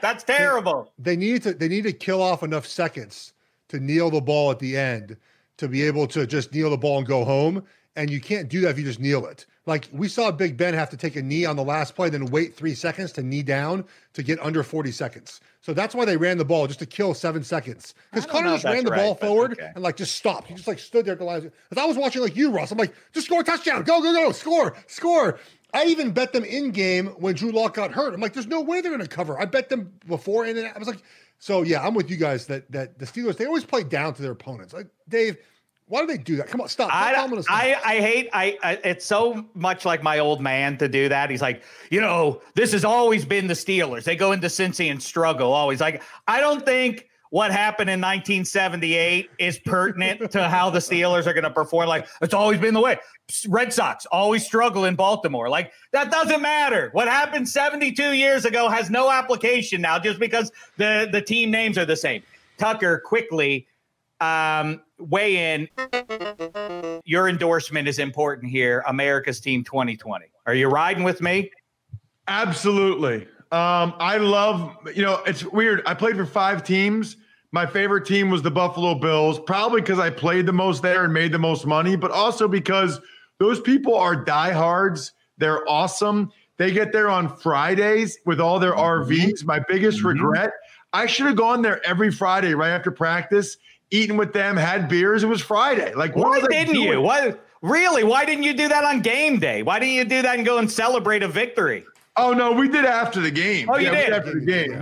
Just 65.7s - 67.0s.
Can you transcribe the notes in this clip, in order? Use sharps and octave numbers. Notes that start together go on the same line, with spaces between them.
C4
B3
A3
F3
G#3
E3
G#3
F3
E3